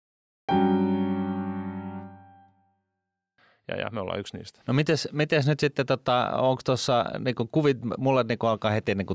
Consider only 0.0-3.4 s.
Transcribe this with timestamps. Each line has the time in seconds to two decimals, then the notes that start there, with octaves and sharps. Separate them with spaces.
0.49 G2 F#3 C#4 G5